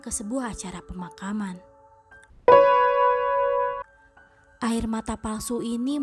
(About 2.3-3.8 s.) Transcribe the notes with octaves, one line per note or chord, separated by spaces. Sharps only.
B4 C#5